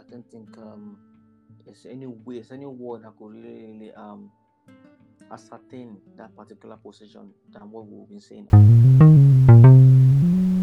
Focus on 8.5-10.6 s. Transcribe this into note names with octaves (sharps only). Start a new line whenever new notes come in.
G#2
A#2
C3
D#3
C#3
C3
A#2
C3
C#3
F3
F#3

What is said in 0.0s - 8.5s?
don't think um, there's any way, there's any word that could really, really um, ascertain that particular position than what we've been saying